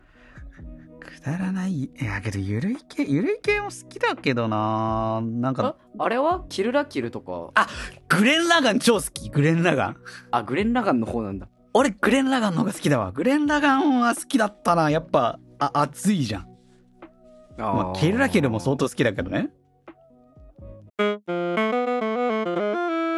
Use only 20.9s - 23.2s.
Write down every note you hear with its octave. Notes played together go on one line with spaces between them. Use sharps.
G#3
F3
A3
B3
B3
A3
B3
A3
F3
F3
G#3
F4
E4